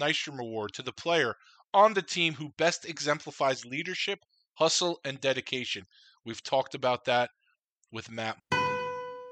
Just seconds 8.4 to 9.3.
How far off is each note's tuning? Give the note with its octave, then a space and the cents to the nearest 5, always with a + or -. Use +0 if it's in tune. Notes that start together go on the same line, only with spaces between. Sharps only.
B4 +15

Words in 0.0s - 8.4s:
Nystrom Award to the player on the team who best exemplifies leadership, hustle, and dedication. We've talked about that with Matt